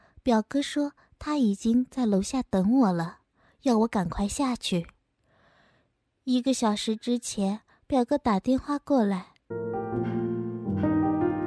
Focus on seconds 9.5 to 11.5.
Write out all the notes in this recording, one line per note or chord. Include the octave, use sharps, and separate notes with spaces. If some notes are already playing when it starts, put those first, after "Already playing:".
Already playing: A2 F3 A3 A#4
G4
A#2 F3 A3 F4
G2 D#3 G3
D#4
G4
F4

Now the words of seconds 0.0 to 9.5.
表哥说。他已经在楼下等我了，要我赶快下去。一个小时之前，表哥打电话过来，